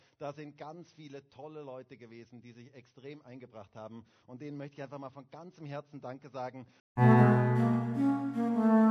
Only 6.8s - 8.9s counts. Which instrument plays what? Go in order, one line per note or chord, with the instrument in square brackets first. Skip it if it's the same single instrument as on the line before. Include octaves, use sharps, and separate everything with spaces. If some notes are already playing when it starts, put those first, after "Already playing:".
[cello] B2 [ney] A3
[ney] G#3
A#3
C#4
A#3
A3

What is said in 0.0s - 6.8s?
Da sind ganz viele tolle Leute gewesen, die sich extrem eingebracht haben. Und denen möchte ich einfach mal von ganzem Herzen Danke sagen.